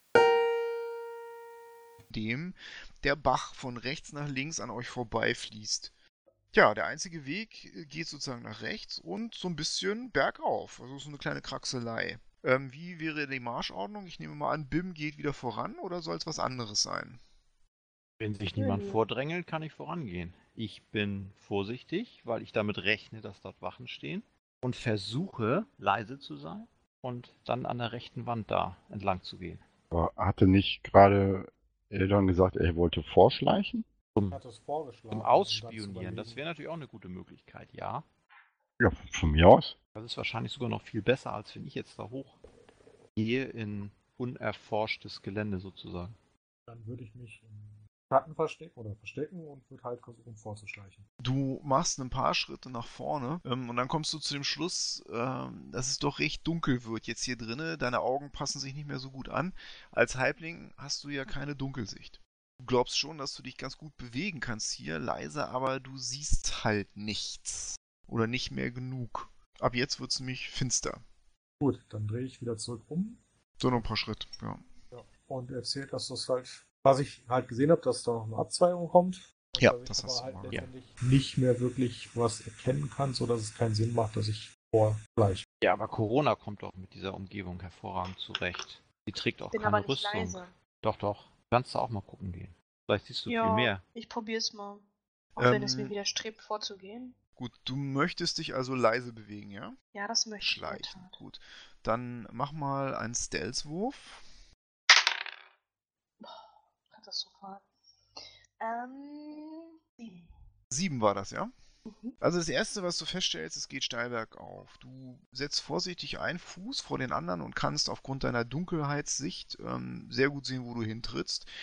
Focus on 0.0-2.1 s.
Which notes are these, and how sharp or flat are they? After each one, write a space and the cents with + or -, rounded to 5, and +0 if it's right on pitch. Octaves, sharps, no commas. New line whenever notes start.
A#4 +0 G5 -20